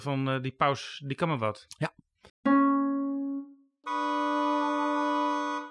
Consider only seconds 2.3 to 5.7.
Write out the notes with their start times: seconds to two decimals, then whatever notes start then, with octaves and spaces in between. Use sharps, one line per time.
2.45 C#4
3.86 D4 B4 C#6 D#6